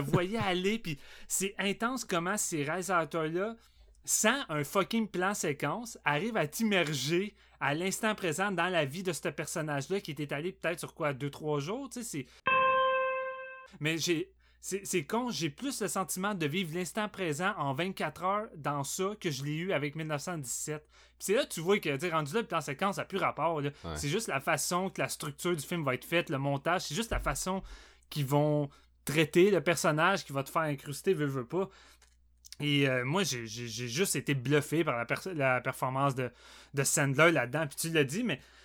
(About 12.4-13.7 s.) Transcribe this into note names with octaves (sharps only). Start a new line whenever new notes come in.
C5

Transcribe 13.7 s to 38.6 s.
Mais j'ai... C'est con, j'ai plus le sentiment de vivre l'instant présent en 24 heures dans ça que je l'ai eu avec 1917. Puis c'est là que tu vois que, rendu là, le plan séquence, ça n'a plus rapport. Ouais. C'est juste la façon que la structure du film va être faite, le montage, c'est juste la façon qu'ils vont traiter le personnage qui va te faire incruster, veut, veut pas. Et euh, moi, j'ai juste été bluffé par la, la performance de, de Sandler là-dedans. Puis tu l'as dit, mais